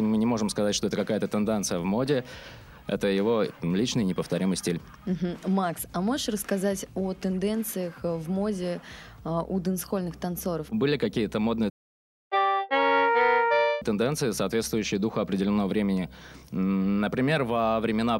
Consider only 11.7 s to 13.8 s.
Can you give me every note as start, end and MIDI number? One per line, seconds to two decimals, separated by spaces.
12.32 12.61 67
12.32 12.57 74
12.71 13.04 61
12.71 13.78 70
13.15 13.39 59
13.51 13.76 74